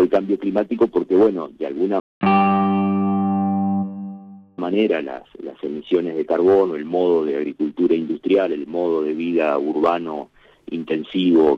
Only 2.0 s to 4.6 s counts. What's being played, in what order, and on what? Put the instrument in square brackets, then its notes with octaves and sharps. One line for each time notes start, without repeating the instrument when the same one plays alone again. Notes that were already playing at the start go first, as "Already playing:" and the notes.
[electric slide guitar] G2 G4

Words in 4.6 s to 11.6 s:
manera las, las emisiones de carbono, el modo de agricultura industrial, el modo de vida urbano intensivo